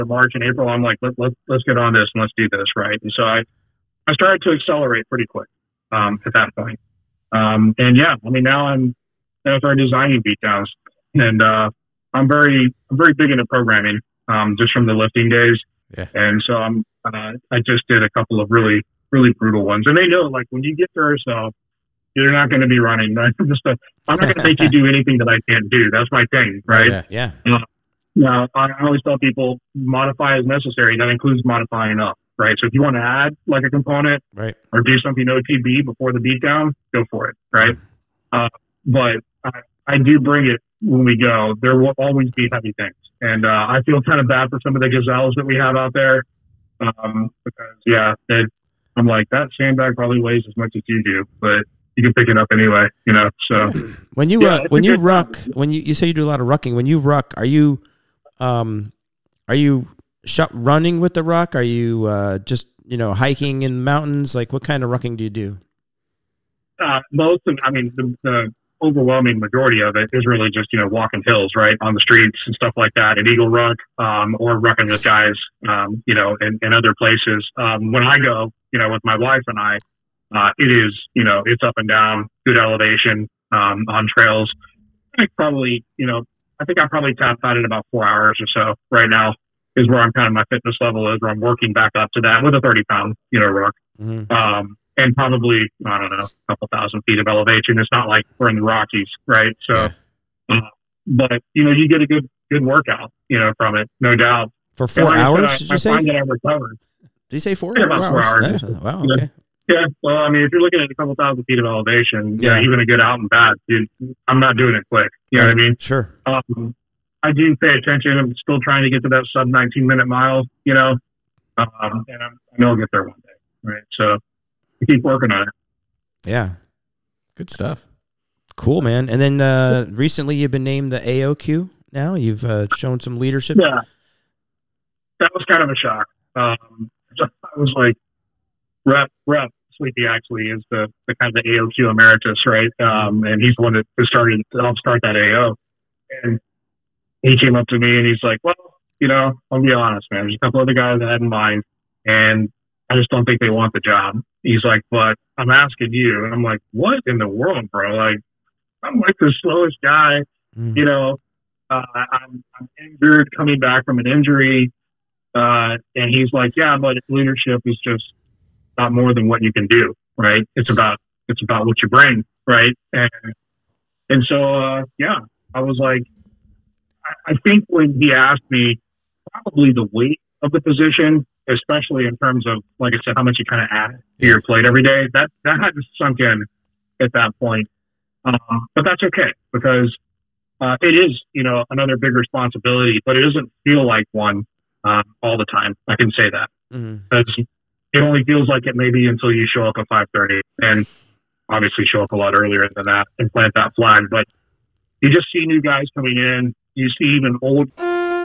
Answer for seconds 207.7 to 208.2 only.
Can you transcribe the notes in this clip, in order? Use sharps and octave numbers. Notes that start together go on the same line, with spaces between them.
F4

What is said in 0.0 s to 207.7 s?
March and April, I'm like, let, let, let's get on this and let's do this, right? And so I, I started to accelerate pretty quick um, at that point. Um, and yeah, I mean, now I'm, I started designing beatdowns, and uh, I'm very, I'm very big into programming, um, just from the lifting days. Yeah. And so I'm, uh, I just did a couple of really, really brutal ones, and they know, like, when you get there yourself, you're not going to be running. Right? Just a, I'm not going to make you do anything that I can't do. That's my thing, right? Yeah. Yeah. Now, I always tell people modify as necessary. That includes modifying up, right? So if you want to add like a component Right. or do something OTB before the beatdown, go for it, right? Uh, but I, I do bring it when we go. There will always be heavy things. And uh, I feel kind of bad for some of the gazelles that we have out there. Um, because, yeah, it, I'm like, that sandbag probably weighs as much as you do, but you can pick it up anyway, you know? So. When you Yeah, uh, when you good ruck, when you you say you do a lot of rucking, when you ruck, are you um are you shot running with the ruck? Are you uh, just you know hiking in the mountains? Like what kind of rucking do you do? uh, most of, I mean, the, the overwhelming majority of it is really just, you know, walking hills, right, on the streets and stuff like that, and Eagle Ruck, um, or rucking with guys, um, you know, in, in other places. Um, when I go, you know, with my wife and I, uh, it is, you know, it's up and down, good elevation, um, on trails. I think probably, you know, I think I probably tapped out in about four hours or so right now is where I'm kind of my fitness level is where I'm working back up to that with a 30 pound, you know, ruck Mhm. um, and probably I don't know, a couple thousand feet of elevation. It's not like we're in the Rockies, right? So, uh, but you know, you get a good good workout, you know, from it, no doubt. For four like hours? I, did I you say? find that I recovered. Did you say four? Yeah, about four hours. Nice. Wow. Yeah. Okay. Yeah, well, I mean, if you're looking at a couple thousand feet of elevation, Yeah. yeah, even a good out and back, dude, I'm not doing it quick. You know what I mean? Sure. Um, I do pay attention. I'm still trying to get to that sub 19 minute mile, you know, um, and I'm, I know I'll get there one day, right? So I keep working on it. Yeah. Good stuff. Cool, man. And then uh, recently you've been named the AOQ. Now you've uh, shown some leadership. Yeah, that was kind of a shock. Um, I was like, rep, rep, Sleepy actually is the, the kind of the AOQ emeritus, right? Um, and he's the one that started to help start that AO. And he came up to me and he's like, well, you know, I'll be honest, man. There's a couple other guys I had in mind, and I just don't think they want the job. He's like, but I'm asking you. And I'm like, what in the world, bro? Like, I'm like the slowest guy Mm. you know, uh, I'm, I'm injured, coming back from an injury. Uh, and he's like, yeah, but leadership is just not more than what you can do, right? It's about, it's about what you bring, right? And, and so, uh, yeah, I was like, I, I think when he asked me probably the weight of the position, especially in terms of, like I said, how much you kind of add to your plate every day, that, that hadn't sunk in at that point. Um, but that's okay because uh, it is, you know, another big responsibility, but it doesn't feel like one um, all the time. I can say that Mhm. because it only feels like it maybe until you show up at 5:30, and obviously show up a lot earlier than that and plant that flag. But you just see new guys coming in. You see even old